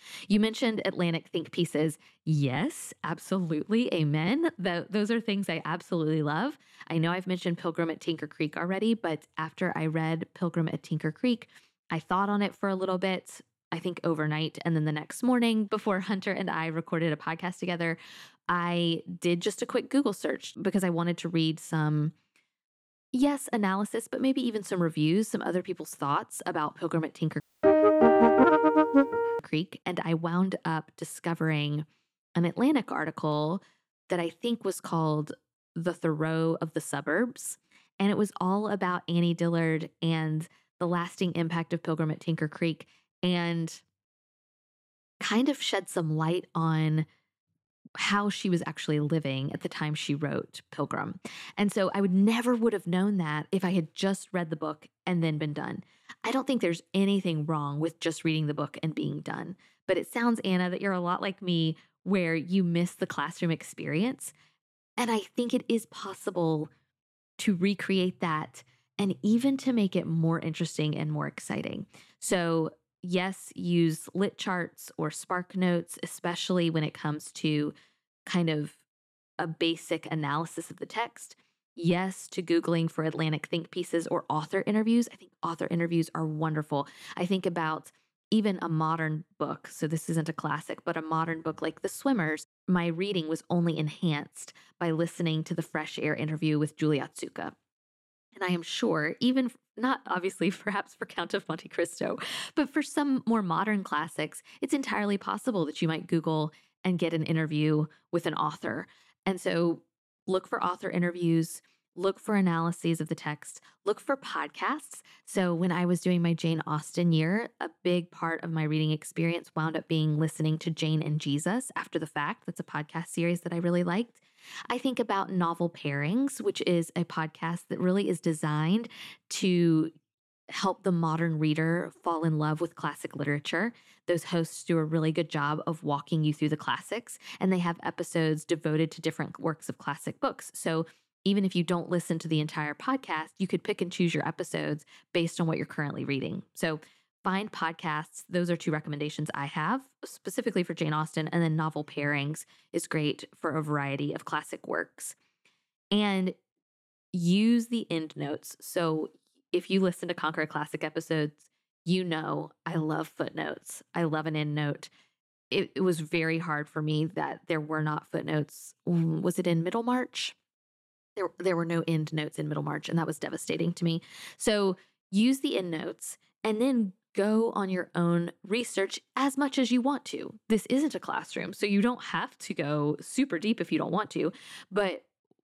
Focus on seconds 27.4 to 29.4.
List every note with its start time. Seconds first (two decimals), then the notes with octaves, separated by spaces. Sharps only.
27.63 D#4 G4
27.82 G#4
28.01 A#3 G4
28.20 A#3
28.38 C4 A#4
28.45 F4
28.50 D#4
28.63 D#4
28.75 D#4
28.94 C#4
29.12 A#4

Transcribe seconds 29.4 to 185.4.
Creek. And I wound up discovering an Atlantic article that I think was called The Thoreau of the Suburbs. And it was all about Annie Dillard and the lasting impact of Pilgrim at Tinker Creek and kind of shed some light on how she was actually living at the time she wrote Pilgrim. And so I would never would have known that if I had just read the book and then been done. I don't think there's anything wrong with just reading the book and being done. But it sounds Anna that you're a lot like me where you miss the classroom experience. And I think it is possible to recreate that and even to make it more interesting and more exciting. So yes, use lit charts or spark notes, especially when it comes to kind of a basic analysis of the text. Yes, to Googling for Atlantic think pieces or author interviews. I think author interviews are wonderful. I think about even a modern book. So, this isn't a classic, but a modern book like The Swimmers. My reading was only enhanced by listening to the Fresh Air interview with Julia Otsuka. And I am sure, even not obviously perhaps for Count of Monte Cristo, but for some more modern classics, it's entirely possible that you might Google and get an interview with an author. And so look for author interviews, look for analyses of the text, look for podcasts. So when I was doing my Jane Austen year, a big part of my reading experience wound up being listening to Jane and Jesus after the fact. That's a podcast series that I really liked. I think about Novel Pairings, which is a podcast that really is designed to help the modern reader fall in love with classic literature. Those hosts do a really good job of walking you through the classics, and they have episodes devoted to different works of classic books. So even if you don't listen to the entire podcast, you could pick and choose your episodes based on what you're currently reading. So find podcasts. Those are two recommendations I have specifically for Jane Austen. And then novel pairings is great for a variety of classic works. And use the end notes. So if you listen to Conquer Classic episodes, you know I love footnotes. I love an end note. It, it was very hard for me that there were not footnotes. Was it in Middlemarch? There, there were no end notes in Middlemarch, and that was devastating to me. So use the end notes and then go on your own research as much as you want to. This isn't a classroom, so you don't have to go super deep if you don't want to. But